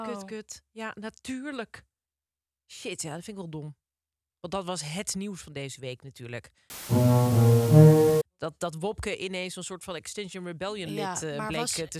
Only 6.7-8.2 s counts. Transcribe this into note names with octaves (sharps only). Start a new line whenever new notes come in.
B2
A#2
D#3